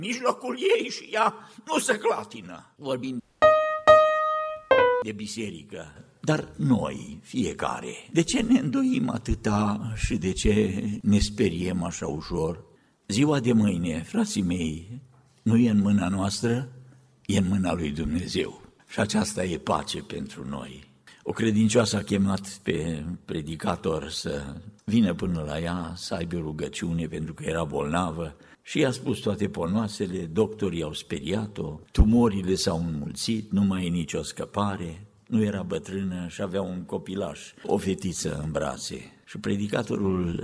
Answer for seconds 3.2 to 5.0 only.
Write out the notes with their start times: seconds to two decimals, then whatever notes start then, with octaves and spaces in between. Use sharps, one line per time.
3.42 D#5
3.87 D#5
4.71 C5
4.78 B4